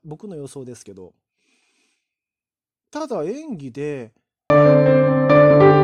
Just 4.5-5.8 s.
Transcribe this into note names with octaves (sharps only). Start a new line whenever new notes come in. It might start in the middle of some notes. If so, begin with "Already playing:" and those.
Already playing: D3 D5
C4
C4
C4
D3 D5
D3
G4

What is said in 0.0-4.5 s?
僕の予想ですけど。ただ演技で、